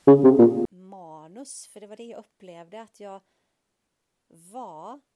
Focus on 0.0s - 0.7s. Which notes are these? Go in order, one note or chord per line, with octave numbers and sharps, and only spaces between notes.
C#3
C3
A#2